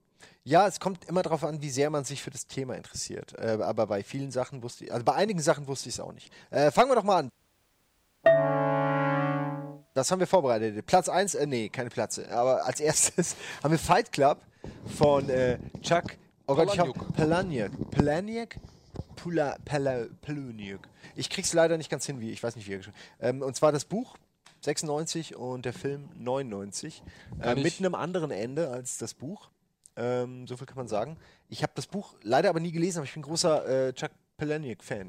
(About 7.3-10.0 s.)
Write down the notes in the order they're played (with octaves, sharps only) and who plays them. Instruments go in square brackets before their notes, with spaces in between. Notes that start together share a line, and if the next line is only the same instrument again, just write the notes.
[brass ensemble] D3 C#4 [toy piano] E5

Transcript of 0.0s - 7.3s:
Ja, es kommt immer darauf an, wie sehr man sich für das Thema interessiert. Äh, aber bei vielen Sachen wusste ich, also bei einigen Sachen wusste ich es auch nicht. Äh, fangen wir doch mal an.